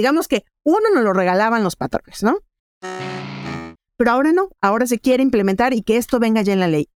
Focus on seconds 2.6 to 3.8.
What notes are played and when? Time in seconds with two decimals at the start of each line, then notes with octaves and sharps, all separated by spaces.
2.83 F#3
3.00 C#3 G3
3.44 E2